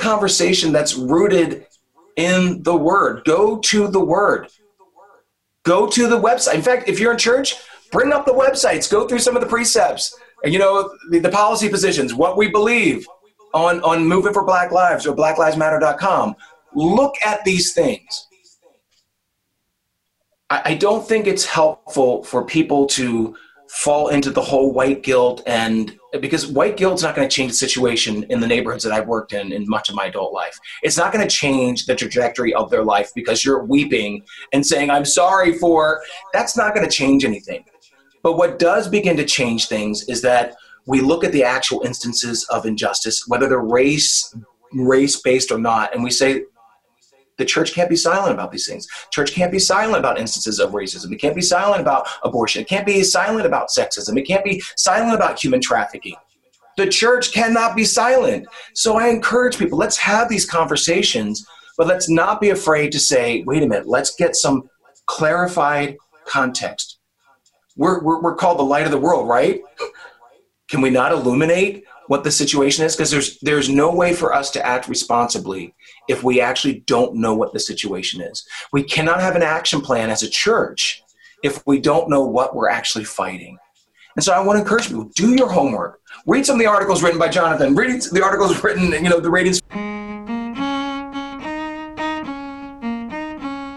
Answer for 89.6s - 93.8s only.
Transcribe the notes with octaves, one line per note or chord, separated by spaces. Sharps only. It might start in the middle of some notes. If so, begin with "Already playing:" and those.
G#3
A#3
C#4
C#4
D#4
D#4
C#4
A#3
D#4
C#4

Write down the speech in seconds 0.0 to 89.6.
conversation that's rooted in the Word. Go to the Word. Go to the website. In fact, if you're in church, bring up the websites, go through some of the precepts, and you know, the, the policy positions, what we believe on, on Movement for Black Lives or blacklivesmatter.com. Look at these things I, don't think it's helpful for people to fall into the whole white guilt and because white guilt's not going to change the situation in the neighborhoods that I've worked in in much of my adult life. It's not going to change the trajectory of their life because you're weeping and saying I'm sorry for that's not going to change anything. But what does begin to change things is that we look at the actual instances of injustice, whether they're race race based or not, and we say the church can't be silent about these things. Church can't be silent about instances of racism. It can't be silent about abortion. It can't be silent about sexism. It can't be silent about human trafficking. The church cannot be silent. So I encourage people, let's have these conversations, but let's not be afraid to say, wait a minute, let's get some clarified context. We're, we're, we're called the light of the world, right? Can we not illuminate what the situation is? Because there's, there's no way for us to act responsibly if we actually don't know what the situation is. We cannot have an action plan as a church if we don't know what we're actually fighting. And so I want to encourage people, do your homework. Read some of the articles written by Jonathan, read the articles written, you know, the Radiance